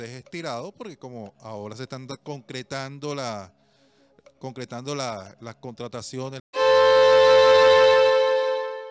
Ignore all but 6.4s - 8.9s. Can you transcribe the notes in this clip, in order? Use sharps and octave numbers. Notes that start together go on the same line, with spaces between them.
A4 C5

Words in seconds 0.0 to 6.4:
dejes tirado porque como ahora se están concretando la concretando la- las contrataciones,